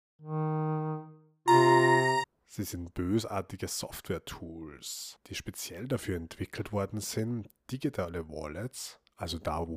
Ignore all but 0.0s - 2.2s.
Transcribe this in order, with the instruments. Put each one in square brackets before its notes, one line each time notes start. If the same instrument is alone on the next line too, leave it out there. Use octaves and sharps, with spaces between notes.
[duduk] D#3
[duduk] C3 [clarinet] F4 [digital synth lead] A#5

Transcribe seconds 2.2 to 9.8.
Sie sind bösartige Software-Tools, die speziell dafür entwickelt worden sind, digitale Wallets also da, wo